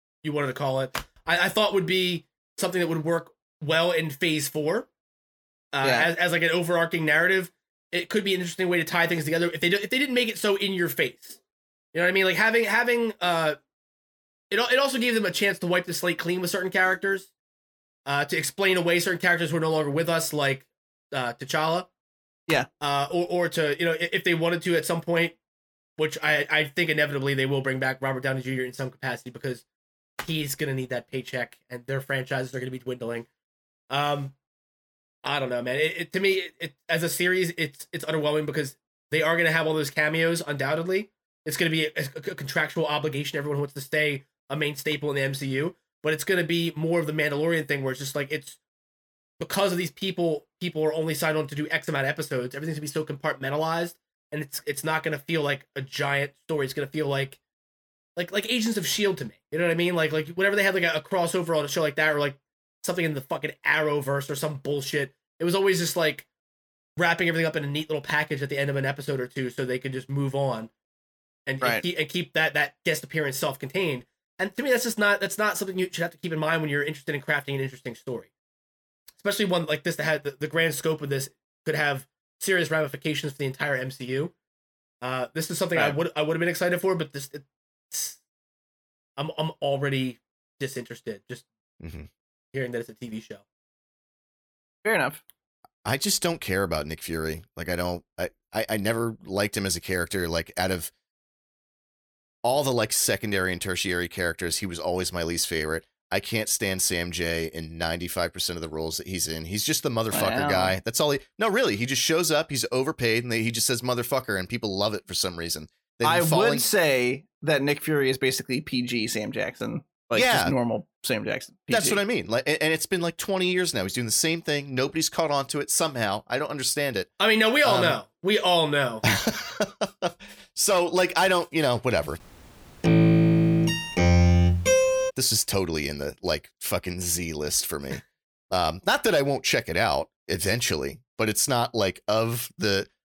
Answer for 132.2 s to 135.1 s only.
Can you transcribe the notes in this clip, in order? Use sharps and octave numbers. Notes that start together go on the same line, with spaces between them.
A1
A#5
F2
C5